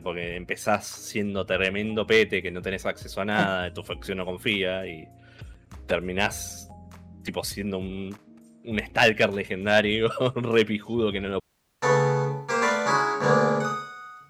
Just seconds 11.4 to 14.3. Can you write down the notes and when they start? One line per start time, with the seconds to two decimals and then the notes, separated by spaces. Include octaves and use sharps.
11.82 C#3 A3 B3 A4
12.49 A#3 G4 C5
12.62 A3 B3 F4 B4 D5 F5
12.86 G#3 C#4 D#4 E4 F#4
13.21 D2 B2 D3 G#3 A#3
13.60 F#5 D#6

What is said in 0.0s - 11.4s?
porque empezás siendo tremendo pete que no tenés acceso a nada, tu facción no confía y terminás tipo siendo un, un stalker legendario, repijudo que no lo